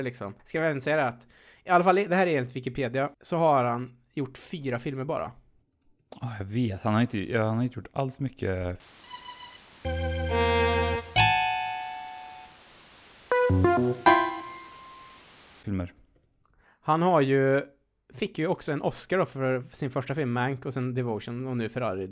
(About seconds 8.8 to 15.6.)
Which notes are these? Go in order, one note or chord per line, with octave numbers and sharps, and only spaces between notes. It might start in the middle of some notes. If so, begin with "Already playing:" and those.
B5
E2 C5 G5
A#3
F#5 G#5 A5
B4
F#2
F4
B2
E4 F4 G5 B5 C6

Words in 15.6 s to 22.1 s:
filmer. Han har ju Fick ju också en Oscar då för sin första film Mank och sen Devotion och nu Ferrari